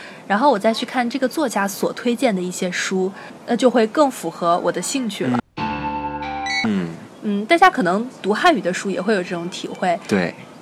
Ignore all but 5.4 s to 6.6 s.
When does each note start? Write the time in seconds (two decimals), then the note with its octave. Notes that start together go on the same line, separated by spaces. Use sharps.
5.58 D2 A5
6.23 G5
6.46 B6 C#7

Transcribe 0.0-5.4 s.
然后我再去看这个作家所推荐的一些书，那就会更符合我的兴趣了。